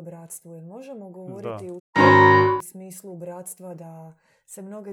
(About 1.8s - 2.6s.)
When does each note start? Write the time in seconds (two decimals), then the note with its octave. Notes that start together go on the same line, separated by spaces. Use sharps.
1.96 G#1 C#4 F#4 C5 A#5 B5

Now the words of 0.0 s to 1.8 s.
bratstvu. Jel možemo govoriti u